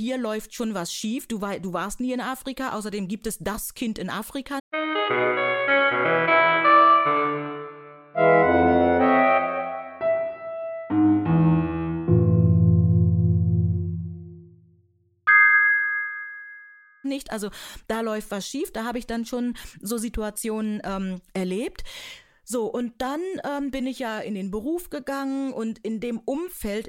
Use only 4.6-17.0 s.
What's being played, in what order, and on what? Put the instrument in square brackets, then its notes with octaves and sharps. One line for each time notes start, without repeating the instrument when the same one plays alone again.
[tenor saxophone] D#4
G#4
B2
C#5
C#4
B2
E3
E4
D5
D3
[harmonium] E3 G#3 E5 F5
F2 F#5
C#5 D#5 E5 G5
[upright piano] E5
G#2
E2
[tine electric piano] F#2 A2 E3 F4
[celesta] D#6 G6 G#6 C7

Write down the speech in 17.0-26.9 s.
nicht. Also da läuft was schief. Da habe ich dann schon so Situationen ähm, erlebt. So, und dann ähm, bin ich ja in den Beruf gegangen und in dem Umfeld,